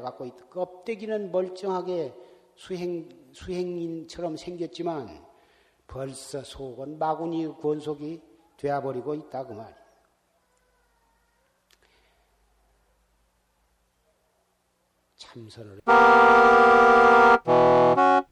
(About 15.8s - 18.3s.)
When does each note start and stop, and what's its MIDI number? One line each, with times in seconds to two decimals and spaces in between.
15.88 17.35 58
15.88 17.35 59
15.88 17.35 67
15.88 17.35 70
17.47 17.93 47
17.47 17.93 52
17.97 18.18 61
17.97 18.18 66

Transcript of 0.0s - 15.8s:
갖고 있다. 껍데기는 멀쩡하게 수행 수행인처럼 생겼지만 벌써 속은 마구니 구원속이 되어버리고 있다 그 말이에요. 참선을